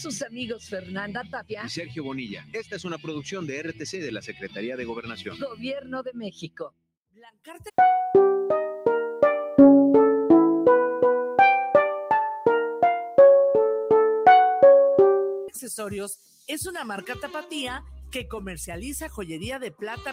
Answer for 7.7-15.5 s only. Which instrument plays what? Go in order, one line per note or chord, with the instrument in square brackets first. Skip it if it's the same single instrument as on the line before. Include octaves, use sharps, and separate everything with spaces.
[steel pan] F#5
G4
D#5
A#4
D5
C#4
A4
E4
B4
B4
G5
D5
A5
A#4
F5
C#5
A4
A4
F#5
C#5
G4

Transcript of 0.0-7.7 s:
sus amigos Fernanda Tapia y Sergio Bonilla. Esta es una producción de RTC de la Secretaría de Gobernación. Gobierno de México. Blancarte